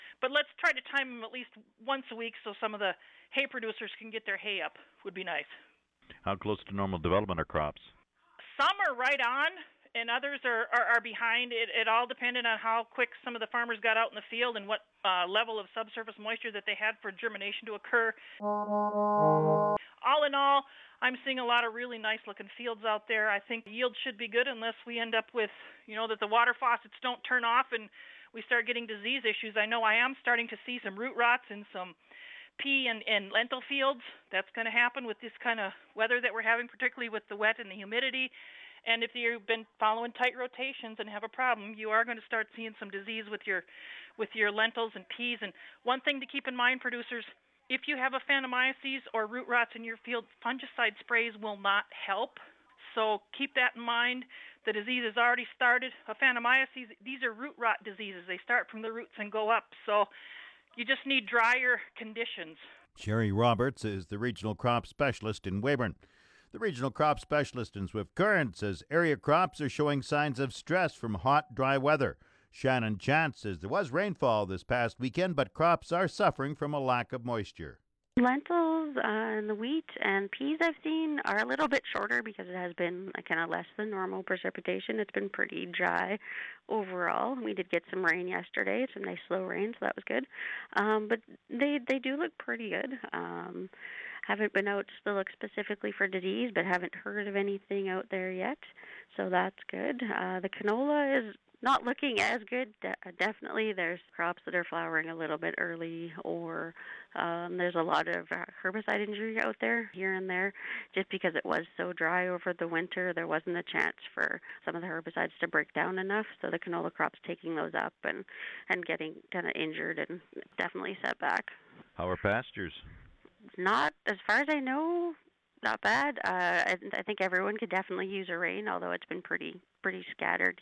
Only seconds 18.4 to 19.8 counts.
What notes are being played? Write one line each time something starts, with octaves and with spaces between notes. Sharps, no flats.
G#3
G#3
G#3
D#3
G#3